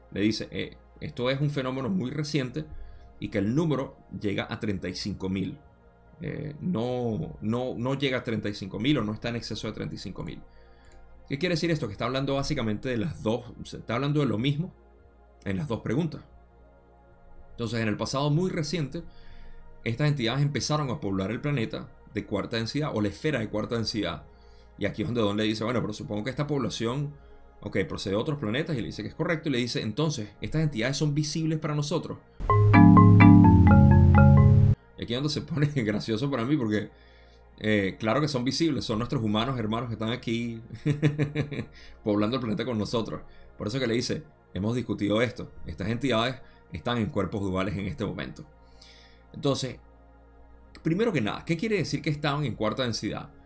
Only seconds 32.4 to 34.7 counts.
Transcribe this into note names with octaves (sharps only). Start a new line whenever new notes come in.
G#2
F3 G#3 B3 D4
G#2
F3 G#3 B3 D4
F2
C#3 G#3
F2
C#3 G#3
G#2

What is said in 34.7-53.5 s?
Y aquí es donde se pone gracioso para mí porque, eh, claro que son visibles, son nuestros humanos hermanos que están aquí poblando el planeta con nosotros. Por eso que le dice, hemos discutido esto, estas entidades están en cuerpos duales en este momento. Entonces, primero que nada, ¿qué quiere decir que estaban en cuarta densidad?